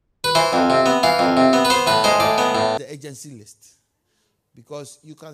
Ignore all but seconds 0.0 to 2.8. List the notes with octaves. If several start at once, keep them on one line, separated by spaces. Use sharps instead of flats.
B4
E3 C5
F2
C3
B3
E3 F5
F2
C3
B3
B4
B3 C5
A2 B4
G#3 C5
A2 D5
B3
A2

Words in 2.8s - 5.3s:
the agency list. Because you can